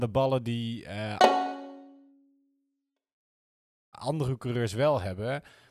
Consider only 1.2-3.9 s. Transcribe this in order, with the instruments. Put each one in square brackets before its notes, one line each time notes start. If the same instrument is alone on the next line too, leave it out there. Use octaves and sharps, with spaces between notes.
[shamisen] C#4 F#4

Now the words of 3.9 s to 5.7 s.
andere coureurs wel hebben.